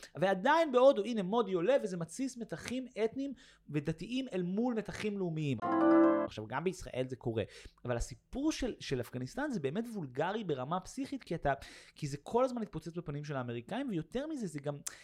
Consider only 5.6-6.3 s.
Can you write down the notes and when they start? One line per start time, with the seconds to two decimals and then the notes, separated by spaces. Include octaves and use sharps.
5.62 A2 F3 C4 F4
5.72 E4
5.81 D4
5.91 E4
6.03 C5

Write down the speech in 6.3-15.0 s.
עכשיו, גם בישראל זה קורה. אבל הסיפור של, של אפגניסטן זה באמת וולגרי ברמה פסיכית, כי אתה, כי זה כל הזמן התפוצץ בפנים של האמריקאים, ויותר מזה זה גם